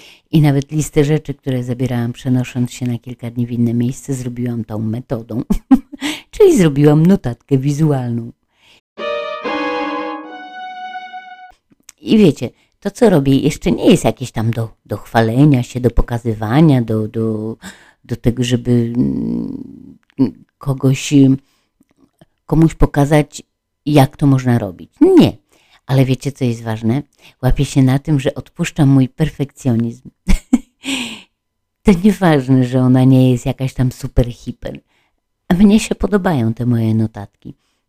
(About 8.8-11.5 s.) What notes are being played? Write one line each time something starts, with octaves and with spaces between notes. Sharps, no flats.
A#4 D5 D#5
D4 D#4 B4 C#5 G#5 C6
F#5